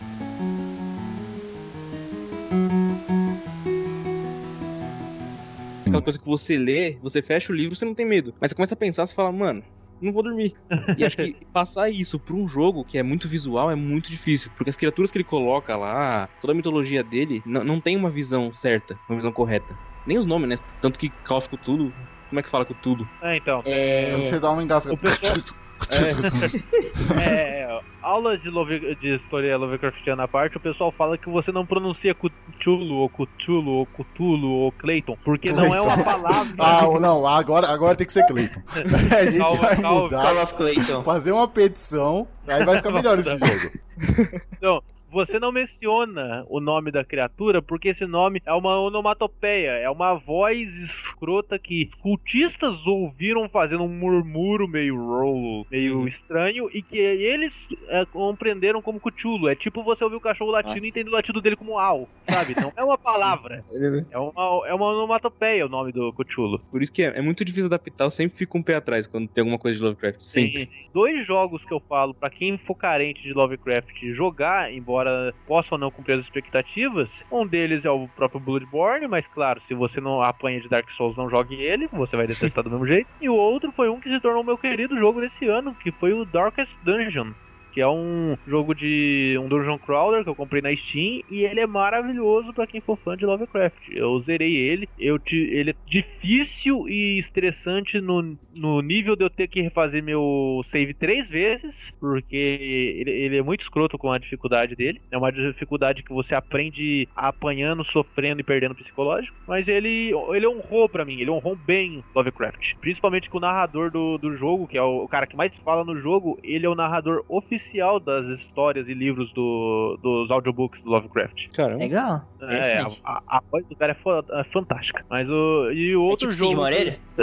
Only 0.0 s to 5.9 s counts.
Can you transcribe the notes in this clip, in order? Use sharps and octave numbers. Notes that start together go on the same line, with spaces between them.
A2
C#4
F#3
C#4
F#3
A2
G#3
G#3
D#3
D#3
D#4
G#3
E4
F#3
F#3
E4
F#3
E4
E3
F#4
E3
F#4
B3
E3
E4
B2
E4
B2
B2
B2